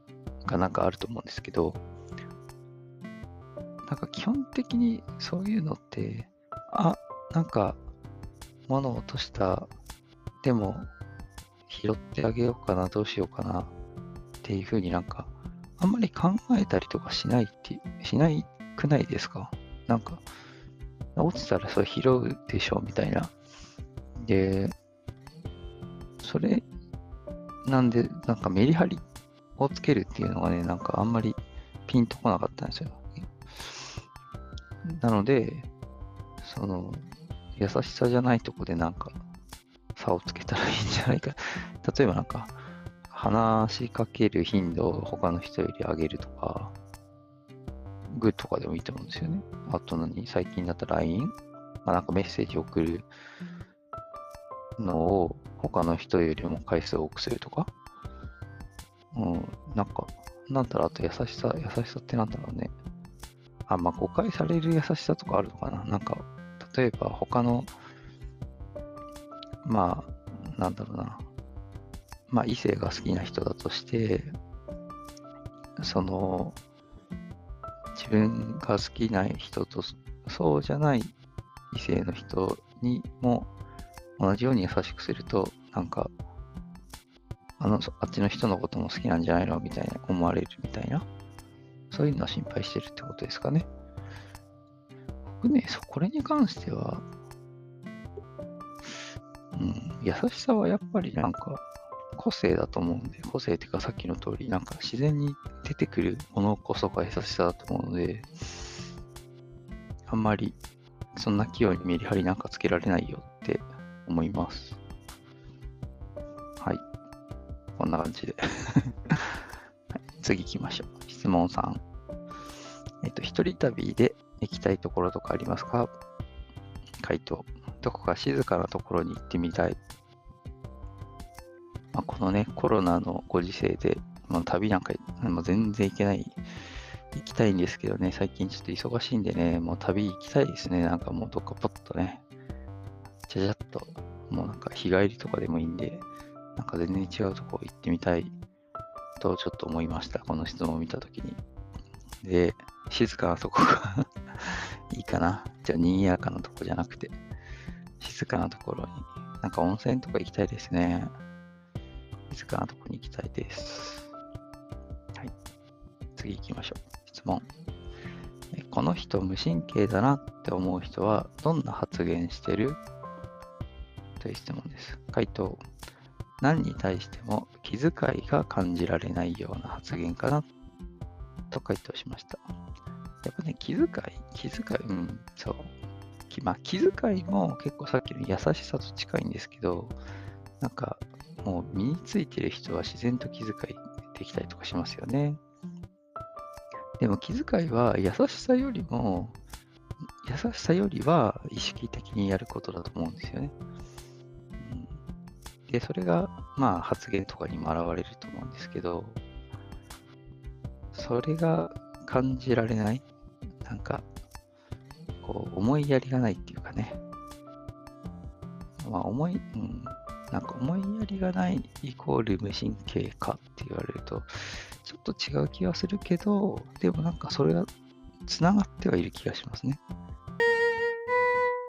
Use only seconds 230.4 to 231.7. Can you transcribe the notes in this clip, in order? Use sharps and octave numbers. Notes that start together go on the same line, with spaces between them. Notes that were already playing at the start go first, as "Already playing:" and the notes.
Already playing: A#4
B4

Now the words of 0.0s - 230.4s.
がなんかあると思うんですけど、なんか基本的にそういうのって、あ、なんか物を落とした、でも拾ってあげようかな、どうしようかなっていうふうになんかあんまり考えたりとかしないって、しないくないですか？なんか、落ちたらそれ拾うでしょみたいな。で、それ、なんで、なんかメリハリをつけるっていうのがね、なんかあんまりピンとこなかったんですよ。なので、その、優しさじゃないとこでなんか差をつけたらいいんじゃないか。例えばなんか、話しかける頻度を他の人より上げるとか、グッとかでもいいと思うんですよね。あと何？最近だったら LINE? まあ、なんかメッセージ送るのを他の人よりも回数多くするとか。うん、なんか、なんだろう、あと優しさ、優しさってなんだろうね。あ、まあ、誤解される優しさとかあるのかな。なんか、例えば他の、まあ、なんだろうな。まあ、異性が好きな人だとして、その、自分が好きな人とそうじゃない異性の人にも同じように優しくすると、なんか、あの、あっちの人のことも好きなんじゃないのみたいな思われるみたいな、そういうのは心配してるってことですかね。僕ね、そこれに関しては、うん、優しさはやっぱりなんか、個性だと思うんで、個性っていうかさっきの通り、なんか自然に出てくるものこそが優しさだと思うので、あんまりそんな器用にメリハリなんかつけられないよって思います。はい。こんな感じで はい、次行きましょう。質問3。えっと、一人旅で行きたいところとかありますか？回答。どこか静かなところに行ってみたい。まあ、このね、コロナのご時世で、まあ、旅なんかもう全然行けない、行きたいんですけどね、最近ちょっと忙しいんでね、もう旅行きたいですね。なんかもうどっかポッとね、ちゃちゃっと、もうなんか日帰りとかでもいいんで、なんか全然違うとこ行ってみたいとちょっと思いました。この質問を見たときに。で、静かなとこがいいかな。じゃあ、賑やかなとこじゃなくて、静かなところに、なんか温泉とか行きたいですね。静かなところに行きたいです。はい。次行きましょう。質問。この人無神経だなって思う人はどんな発言してる？という質問です。回答。何に対しても気遣いが感じられないような発言かなと回答しました。やっぱね、気遣い、気遣い、うん、そう。まあ、気遣いも結構さっきの優しさと近いんですけど、なんか、もう身についてる人は自然と気遣いできたりとかしますよね。でも気遣いは優しさよりも、優しさよりは意識的にやることだと思うんですよね。うん、で、それが、まあ発言とかにも現れると思うんですけど、それが感じられないなんか、こう、思いやりがないっていうかね。まあ、思い、うん、なんか思いやりがないイコール無神経かって言われると、ちょっと違う気がするけど、でもなんかそれが繋がってはいる気がしますね。